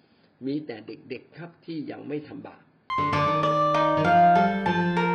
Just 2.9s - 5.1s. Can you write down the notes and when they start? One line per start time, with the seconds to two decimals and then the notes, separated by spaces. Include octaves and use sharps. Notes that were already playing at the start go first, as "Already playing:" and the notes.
Already playing: C6
2.98 D3
3.13 D3 D5
3.28 D#3
3.43 D5
3.74 D#4
3.97 D#3
4.04 F3 F5
4.35 G3 A4
4.66 F3 A5
4.97 A#4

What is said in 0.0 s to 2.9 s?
มีแต่เด็กๆครับที่ยังไม่ทำบาป